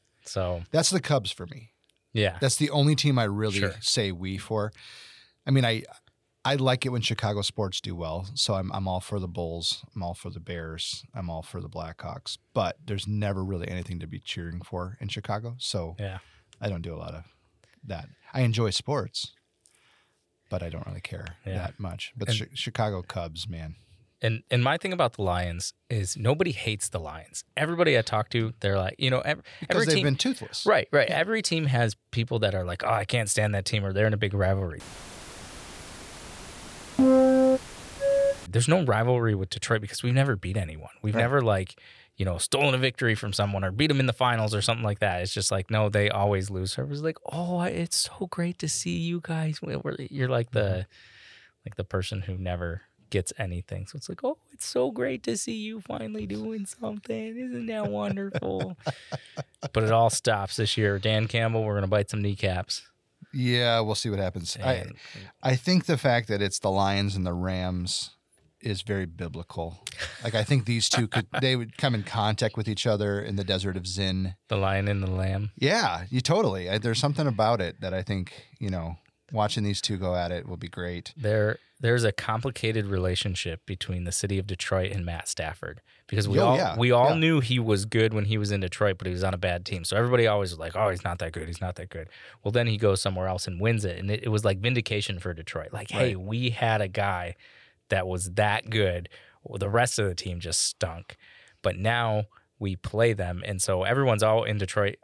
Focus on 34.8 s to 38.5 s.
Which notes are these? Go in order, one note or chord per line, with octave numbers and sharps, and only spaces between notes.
C4
C#5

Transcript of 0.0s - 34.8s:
So That's the Cubs for me. yeah, That's the only team I really Sure. say we for. I mean, I I like it when Chicago sports do well, so I'm I'm all for the Bulls, I'm all for the Bears, I'm all for the Blackhawks, but there's never really anything to be cheering for in Chicago, so yeah. I don't do a lot of that. I enjoy sports, but I don't really care Yeah. that much. But And- Chi- Chicago Cubs, man, And and my thing about the Lions is nobody hates the Lions. Everybody I talk to, they're like, you know, every, because every they've team, been toothless, right, right. Every team has people that are like, oh, I can't stand that team, or they're in a big rivalry.